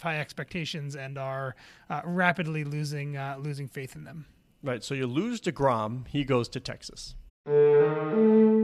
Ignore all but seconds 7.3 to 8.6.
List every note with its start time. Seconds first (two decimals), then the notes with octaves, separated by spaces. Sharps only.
7.48 D3
7.81 D#3
8.13 A3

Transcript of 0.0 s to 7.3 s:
high expectations and are uh, rapidly losing uh, losing faith in them. Right. So you lose Degrom, he goes to Texas.